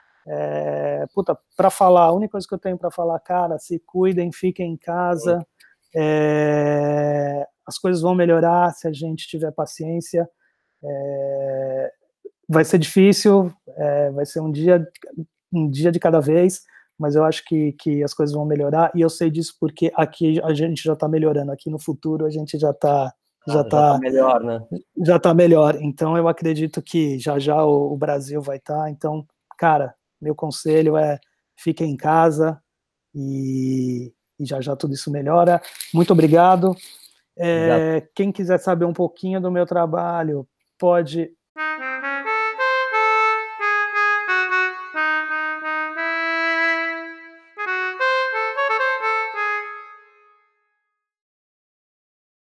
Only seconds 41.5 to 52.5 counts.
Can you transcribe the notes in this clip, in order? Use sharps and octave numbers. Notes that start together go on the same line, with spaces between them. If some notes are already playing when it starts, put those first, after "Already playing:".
D#4
C4
C#4
A4
C5
A4
G#4
G#4
F#4
F#4
D#4
D#4
D#4
E4
G#4
F#4
C5
A4
C#5
A4
C5
A4
G#4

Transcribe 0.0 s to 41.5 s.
É, puta, para falar, a única coisa que eu tenho para falar, cara, se cuidem, fiquem em casa. É, as coisas vão melhorar se a gente tiver paciência. É, vai ser difícil, é, vai ser um dia, um dia de cada vez, mas eu acho que, que as coisas vão melhorar e eu sei disso porque aqui a gente já está melhorando, aqui no futuro a gente já está já, ah, tá, já tá melhor, né? Já está melhor. Então eu acredito que já já o, o Brasil vai estar. Tá. Então, cara, meu conselho é fiquem em casa e, e já já tudo isso melhora. Muito obrigado. É, quem quiser saber um pouquinho do meu trabalho, pode